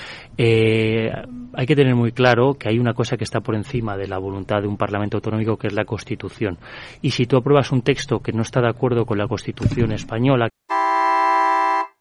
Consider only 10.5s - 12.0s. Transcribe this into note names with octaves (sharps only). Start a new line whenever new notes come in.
E4 G4 A5 C6